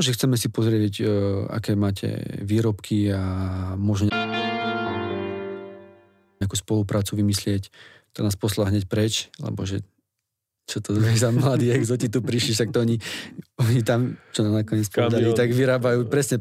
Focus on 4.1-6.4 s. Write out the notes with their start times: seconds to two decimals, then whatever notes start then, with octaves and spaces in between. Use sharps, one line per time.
4.12 A2 F4
4.34 A#3 F4
4.61 A2
4.86 G2
5.10 G3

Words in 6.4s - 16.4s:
nejakú spoluprácu vymyslieť. To nás poslal hneď preč, lebo že čo to je za mladí exoti tu prišli, však to oni, oni tam, čo nám nakoniec povedali, tak vyrábajú presne